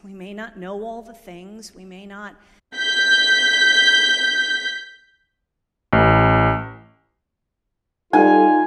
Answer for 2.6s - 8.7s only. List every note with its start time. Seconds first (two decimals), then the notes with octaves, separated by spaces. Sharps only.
2.77 G6 B6
5.93 A1
8.13 G3 D#4 F4 A4 G#5